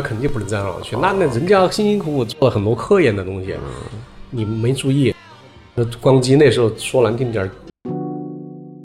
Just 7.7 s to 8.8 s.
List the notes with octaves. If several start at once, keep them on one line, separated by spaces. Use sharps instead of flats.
D3 F3 B3 F#4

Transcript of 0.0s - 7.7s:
肯定不能再让我去，那那人家辛辛苦苦做了很多科研的东西，你没注意。那光机那时候说难听点儿，